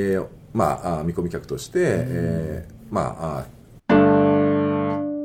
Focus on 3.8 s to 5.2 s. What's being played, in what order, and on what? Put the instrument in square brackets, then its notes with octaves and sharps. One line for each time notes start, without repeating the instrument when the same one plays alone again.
[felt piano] G2 D3 A3 [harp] D4